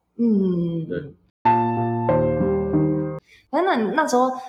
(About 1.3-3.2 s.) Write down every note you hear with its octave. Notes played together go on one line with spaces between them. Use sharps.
A#2 A5
A#2
D#2 C5
G3
D#3